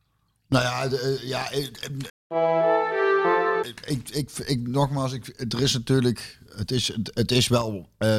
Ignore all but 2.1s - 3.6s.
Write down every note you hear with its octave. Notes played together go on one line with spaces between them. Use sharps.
E3 E4
A4
G4
F3 A4